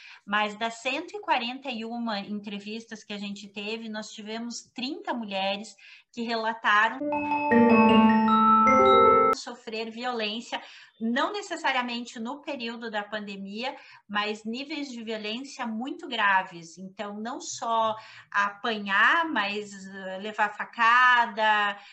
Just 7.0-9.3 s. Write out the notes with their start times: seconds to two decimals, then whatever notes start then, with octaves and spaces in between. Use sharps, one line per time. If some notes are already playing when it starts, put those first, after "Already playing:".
Already playing: D4
7.12 A5
7.31 A5
7.51 A#3 A#6
7.70 A3 A5
7.89 A3 F7
8.09 A#6
8.28 E6
8.48 E6
8.66 C4 C7
8.79 G4
8.86 E6
8.93 A#4
9.05 A4 E6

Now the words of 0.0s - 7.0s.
mas das 141 entrevistas que a gente teve, nós tivemos 30 mulheres que relataram